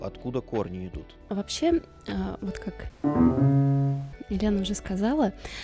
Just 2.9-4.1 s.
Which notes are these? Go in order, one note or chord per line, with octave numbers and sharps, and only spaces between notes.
D3
E2
C3
C#3